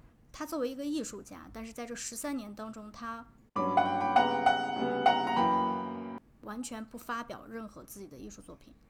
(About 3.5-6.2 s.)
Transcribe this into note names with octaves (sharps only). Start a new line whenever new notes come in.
G2 F#3 C#4 B5 D6
F#5
G5
G5 B5
C#3 G3 B3 F#5 A#5
G5
F#5
D2 C#3 G3 B3
F#5 A#5
A#5
F#2 E3 A#3 G5 B5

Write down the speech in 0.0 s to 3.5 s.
他作为一个艺术家，但是在这十三年当中，他